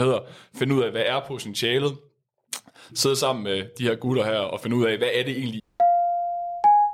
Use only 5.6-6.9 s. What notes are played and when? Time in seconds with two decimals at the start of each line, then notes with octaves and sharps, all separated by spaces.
5.80 F5
6.64 G#5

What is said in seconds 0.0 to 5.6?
hedder, finde ud af, hvad er potentialet, sidde sammen med de her gutter her og finde ud af, hvad er det egentlig,